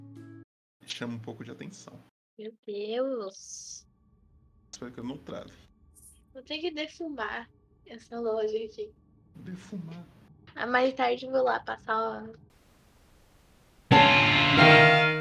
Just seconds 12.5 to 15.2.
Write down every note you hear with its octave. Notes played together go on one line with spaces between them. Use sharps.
D3 C#4 F4 C#5 A5
D#3 E5 F5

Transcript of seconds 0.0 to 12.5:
chama um pouco de atenção. Meu Deus. Espero que eu não trave. Vou ter que defumar essa loja aqui. Defumar. Ah, mais tarde eu vou lá passar,